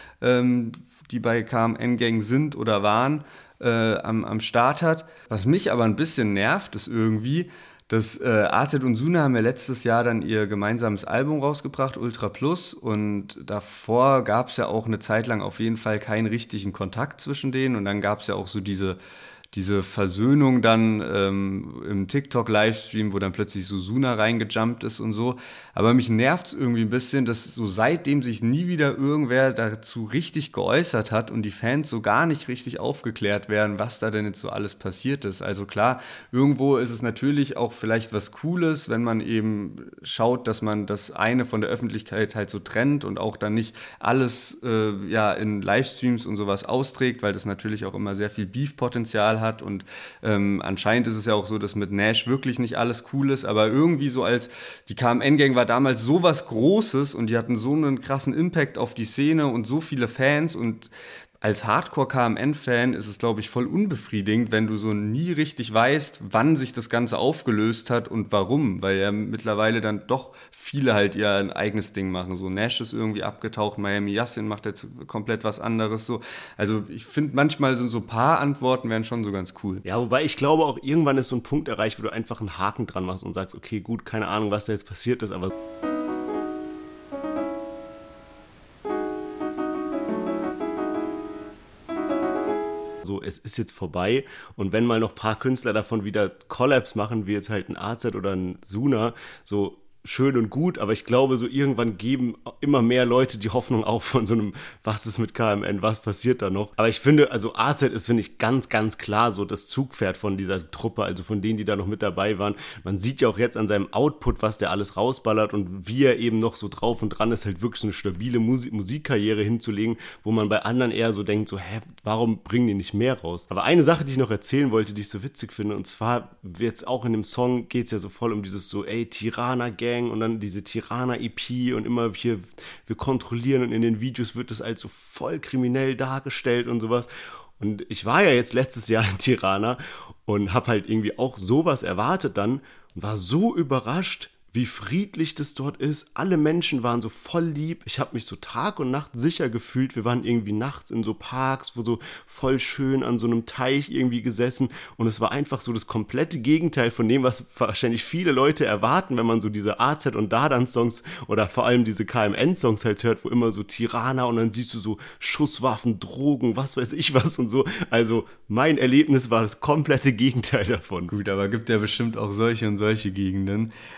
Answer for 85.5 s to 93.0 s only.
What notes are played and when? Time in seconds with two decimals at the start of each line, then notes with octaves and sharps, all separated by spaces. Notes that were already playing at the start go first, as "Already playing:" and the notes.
Already playing: C#4 E4
85.82 B3 D#4
86.08 D#4 F#4
86.28 G#4
86.33 D#4 F#4
87.12 C#4
87.24 D#4
87.36 C#4 E4
88.85 G#4
88.89 D#4 F#4
89.40 D#4 F#4
89.57 D#4 F#4
89.74 D#4 F#4
89.92 C#4 E4
90.08 F#3 A3
90.26 C#4 E4
90.42 D#4 F#4
90.60 E4 G#4
90.77 D#4 F#4
90.94 E4 G#4
91.89 E4
91.96 D#4 F#4
92.09 C#4 E4
92.22 D#4 F#4
92.34 E4 G#4
92.47 E4 G#4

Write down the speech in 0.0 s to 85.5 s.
ähm, die bei KMN Gang sind oder waren, äh, am, am Start hat. Was mich aber ein bisschen nervt, ist irgendwie, dass äh, AZ und Suna haben ja letztes Jahr dann ihr gemeinsames Album rausgebracht, Ultra Plus. Und davor gab es ja auch eine Zeit lang auf jeden Fall keinen richtigen Kontakt zwischen denen. Und dann gab es ja auch so diese diese Versöhnung dann ähm, im TikTok-Livestream, wo dann plötzlich so Suna reingejumpt ist und so. Aber mich nervt es irgendwie ein bisschen, dass so seitdem sich nie wieder irgendwer dazu richtig geäußert hat und die Fans so gar nicht richtig aufgeklärt werden, was da denn jetzt so alles passiert ist. Also klar, irgendwo ist es natürlich auch vielleicht was Cooles, wenn man eben schaut, dass man das eine von der Öffentlichkeit halt so trennt und auch dann nicht alles äh, ja in Livestreams und sowas austrägt, weil das natürlich auch immer sehr viel Beef-Potenzial hat. Und ähm, anscheinend ist es ja auch so, dass mit Nash wirklich nicht alles cool ist, aber irgendwie so als die KMN-Gang war damals so was Großes und die hatten so einen krassen Impact auf die Szene und so viele Fans und als Hardcore-KMN-Fan ist es, glaube ich, voll unbefriedigend, wenn du so nie richtig weißt, wann sich das Ganze aufgelöst hat und warum, weil ja mittlerweile dann doch viele halt ihr ein eigenes Ding machen. So Nash ist irgendwie abgetaucht, Miami Yassin macht jetzt komplett was anderes. So. Also ich finde, manchmal sind so paar Antworten wären schon so ganz cool. Ja, wobei ich glaube auch, irgendwann ist so ein Punkt erreicht, wo du einfach einen Haken dran machst und sagst, okay, gut, keine Ahnung, was da jetzt passiert ist, aber